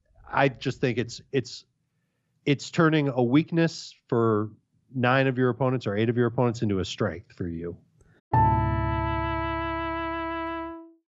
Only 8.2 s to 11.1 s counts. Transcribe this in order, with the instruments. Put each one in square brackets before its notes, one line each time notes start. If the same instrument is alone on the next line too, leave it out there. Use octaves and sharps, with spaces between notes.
[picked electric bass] C#2 G#2 B2 [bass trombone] E4 [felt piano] A5